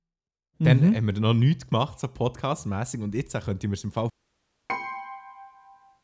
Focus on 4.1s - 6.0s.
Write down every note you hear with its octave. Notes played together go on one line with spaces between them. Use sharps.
G5 B5 C6 C7 C#7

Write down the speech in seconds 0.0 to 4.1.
dann Mhm. haben wir noch nichts gemacht, so podcastmäßig Und jetzt könnte ich mir es im Fall